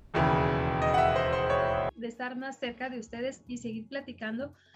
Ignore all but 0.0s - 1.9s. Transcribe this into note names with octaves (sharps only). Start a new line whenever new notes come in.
E1 D#2 C#3 E3
D#5
F#5
E5
C5
C5
C#5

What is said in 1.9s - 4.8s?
de estar más cerca de ustedes y seguir platicando